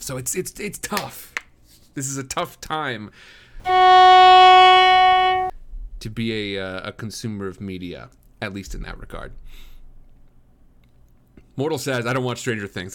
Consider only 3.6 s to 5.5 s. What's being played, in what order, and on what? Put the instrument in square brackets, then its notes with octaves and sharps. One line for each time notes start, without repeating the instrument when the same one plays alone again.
[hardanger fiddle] F#4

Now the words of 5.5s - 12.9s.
to be a, uh, a consumer of media, at least in that regard. Mortal says, "I don't watch Stranger Things.